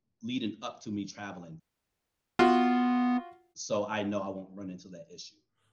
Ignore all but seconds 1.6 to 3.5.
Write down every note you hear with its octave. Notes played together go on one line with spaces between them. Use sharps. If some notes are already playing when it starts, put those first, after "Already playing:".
B3 F4 F#4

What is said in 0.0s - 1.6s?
leading up to me traveling.